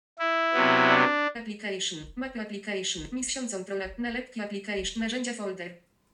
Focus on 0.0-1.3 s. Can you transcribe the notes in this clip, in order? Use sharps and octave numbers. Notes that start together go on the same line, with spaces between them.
E4
C3 F#3 B3
D4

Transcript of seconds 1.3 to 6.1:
Application, Mapy Application, Miesiąc Control, Nalepki Application, Narzędzia Folder.